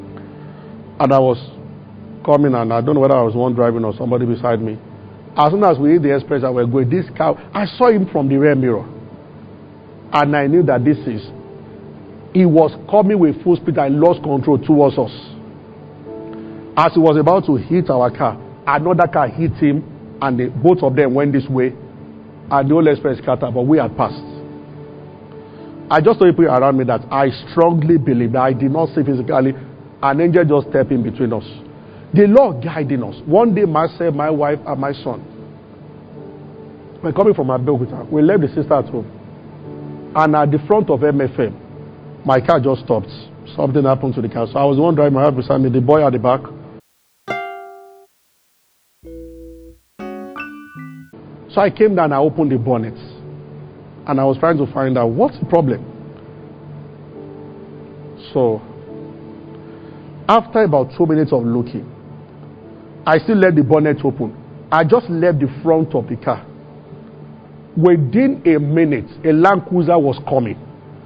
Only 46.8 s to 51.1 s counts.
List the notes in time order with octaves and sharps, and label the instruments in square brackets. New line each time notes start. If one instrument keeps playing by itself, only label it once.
[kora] G4 F5
[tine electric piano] A#1 E4 B4
[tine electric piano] G#3 D#6 [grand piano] C#4 F#4
[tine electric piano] A3 D4 [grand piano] D6 F#6 E7
[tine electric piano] D#3 C4 B6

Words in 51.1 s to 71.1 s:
So I came down I opened the bonnet. And I was trying to find out what's the problem. So, after about two minutes of looking, I still left the bonnet open. I just left the front of the car. Within a minute, a Land Cruiser was coming,